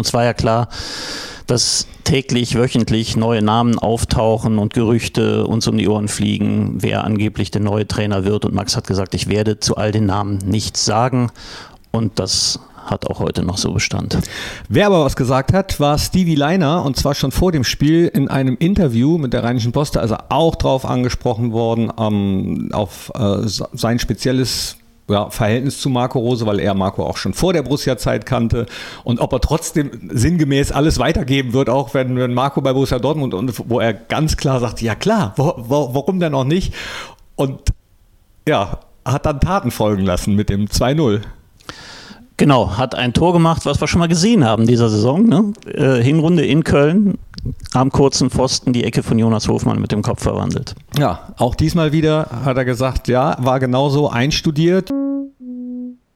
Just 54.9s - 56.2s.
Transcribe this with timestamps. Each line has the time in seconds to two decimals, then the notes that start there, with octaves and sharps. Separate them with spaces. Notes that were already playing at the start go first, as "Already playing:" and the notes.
Already playing: C#4
55.41 B3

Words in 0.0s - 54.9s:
Und es war ja klar, dass täglich, wöchentlich neue Namen auftauchen und Gerüchte uns um die Ohren fliegen, wer angeblich der neue Trainer wird. Und Max hat gesagt, ich werde zu all den Namen nichts sagen. Und das hat auch heute noch so Bestand. Wer aber was gesagt hat, war Stevie Leiner und zwar schon vor dem Spiel in einem Interview mit der Rheinischen Post, also auch darauf angesprochen worden, ähm, auf äh, sein spezielles ja, Verhältnis zu Marco Rose, weil er Marco auch schon vor der Borussia-Zeit kannte und ob er trotzdem sinngemäß alles weitergeben wird, auch wenn, wenn Marco bei Borussia Dortmund und wo er ganz klar sagt, ja klar, wo, wo, warum denn auch nicht? Und ja, hat dann Taten folgen lassen mit dem 2-0. Genau, hat ein Tor gemacht, was wir schon mal gesehen haben dieser Saison. Ne? Äh, Hinrunde in Köln, am kurzen Pfosten die Ecke von Jonas Hofmann mit dem Kopf verwandelt. Ja, auch diesmal wieder hat er gesagt, ja, war genauso einstudiert.